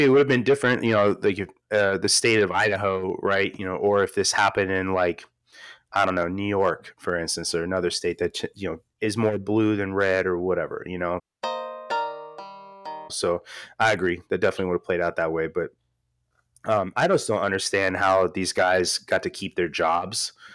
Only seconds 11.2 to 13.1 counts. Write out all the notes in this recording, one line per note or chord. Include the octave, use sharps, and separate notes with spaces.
A#3 C5 D#5
D#3 A#4 D5
G3
D#3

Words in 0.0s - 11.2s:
It would have been different, you know, like if, uh, the state of Idaho, right? You know, or if this happened in like, I don't know, New York, for instance, or another state that you know is more blue than red or whatever, you know.